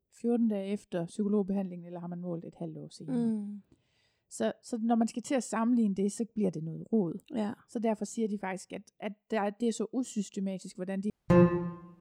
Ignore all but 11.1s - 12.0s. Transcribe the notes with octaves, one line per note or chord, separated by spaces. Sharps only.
F3